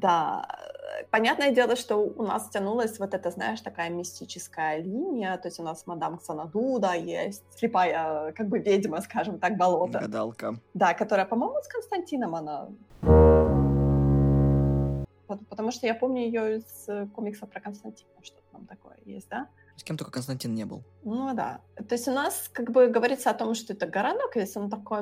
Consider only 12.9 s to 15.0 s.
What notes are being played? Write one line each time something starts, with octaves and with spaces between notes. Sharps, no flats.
D#2
C#2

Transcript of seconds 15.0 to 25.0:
Потому что я помню ее из э, комикса про Константина, что там такое есть, да? С кем только Константин не был. Ну да. То есть у нас как бы говорится о том, что это городок, если он такой